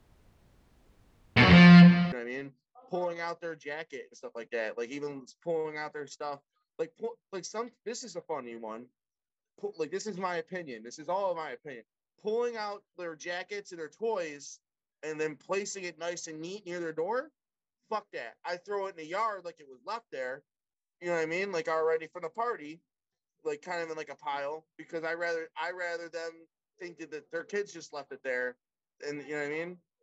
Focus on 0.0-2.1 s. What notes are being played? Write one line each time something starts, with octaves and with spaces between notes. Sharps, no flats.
B2
F#3
F2
F3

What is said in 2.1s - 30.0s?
know what I mean? Pulling out their jacket and stuff like that. Like even pulling out their stuff. Like pull, like some. This is a funny one. Pull, like this is my opinion. This is all of my opinion. Pulling out their jackets and their toys and then placing it nice and neat near their door. Fuck that. I throw it in the yard like it was left there. You know what I mean? Like already for the party, like kind of in like a pile because I rather I rather them think that their kids just left it there, and you know what I mean.